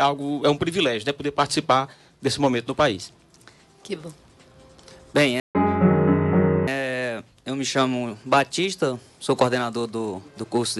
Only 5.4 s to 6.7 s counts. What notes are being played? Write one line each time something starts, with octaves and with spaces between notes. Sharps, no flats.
F#2 G#3 G#4
D#3 F#3
F#2
D#3 F#3